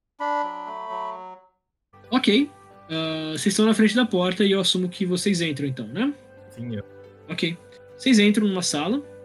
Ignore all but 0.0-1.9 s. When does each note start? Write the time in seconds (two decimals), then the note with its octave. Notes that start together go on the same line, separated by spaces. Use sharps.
0.20 D4 B5
0.43 F#3
0.66 A3
0.90 F#3